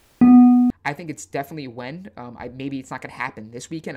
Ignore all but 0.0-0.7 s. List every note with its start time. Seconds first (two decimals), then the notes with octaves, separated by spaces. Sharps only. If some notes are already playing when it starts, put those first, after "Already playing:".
0.21 B3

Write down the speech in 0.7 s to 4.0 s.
I think it's definitely when. Um, I, maybe it's not going to happen this weekend.